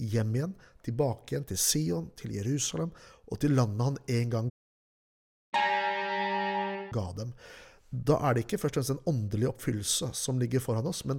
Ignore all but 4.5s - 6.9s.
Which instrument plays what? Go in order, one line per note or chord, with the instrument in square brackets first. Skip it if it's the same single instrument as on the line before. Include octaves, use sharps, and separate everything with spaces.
[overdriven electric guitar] G3 [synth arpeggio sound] G#5 A#5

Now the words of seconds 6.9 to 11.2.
ga dem da er det ikke først og fremst en åndelig oppfyllelse som ligger foran oss, men